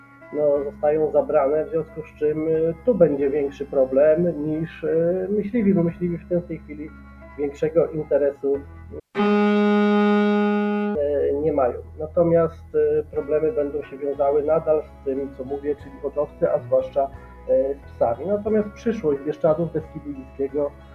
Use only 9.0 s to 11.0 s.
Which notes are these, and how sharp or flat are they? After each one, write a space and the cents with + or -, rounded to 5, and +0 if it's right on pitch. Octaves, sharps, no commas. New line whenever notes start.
G#3 -5